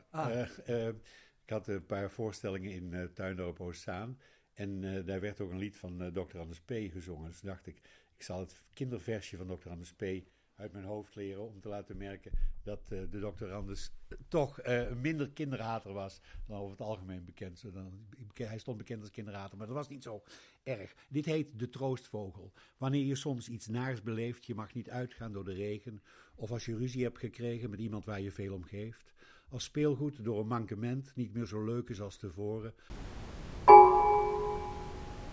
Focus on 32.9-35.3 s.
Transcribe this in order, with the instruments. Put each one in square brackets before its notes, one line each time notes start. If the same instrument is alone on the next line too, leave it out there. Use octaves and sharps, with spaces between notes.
[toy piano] F#4 G#4 G#5 B5